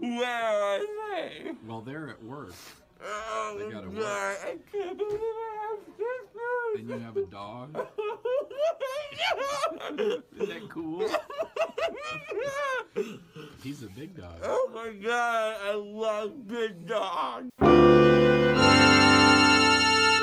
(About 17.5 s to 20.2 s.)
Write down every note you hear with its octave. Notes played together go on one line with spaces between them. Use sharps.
D2 C4 F4 B4 D6
G2 C4 A4 E6 F6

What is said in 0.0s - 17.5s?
Where are they? Well, they're at work. Oh They gotta god, work. I can't believe I have sisters! And you have a dog. Isn't that cool? He's a big dog. Oh my god, I love big dog.